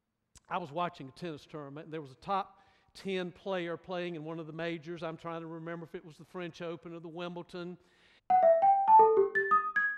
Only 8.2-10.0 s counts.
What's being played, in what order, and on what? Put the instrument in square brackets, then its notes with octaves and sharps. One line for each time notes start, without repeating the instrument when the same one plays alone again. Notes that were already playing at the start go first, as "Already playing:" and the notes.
[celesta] F#5
E5
G5
A5
A4
G4
A6
D#6
G#6